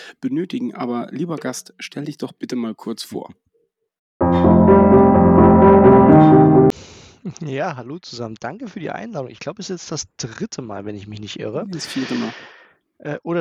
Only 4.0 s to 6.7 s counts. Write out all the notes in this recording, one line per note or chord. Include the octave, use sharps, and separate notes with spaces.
F2
F1
G3
C3
F2
F1
G3
C3
D#3
C3
C3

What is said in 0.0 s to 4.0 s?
benötigen. Aber lieber Gast, stell dich doch bitte mal kurz vor.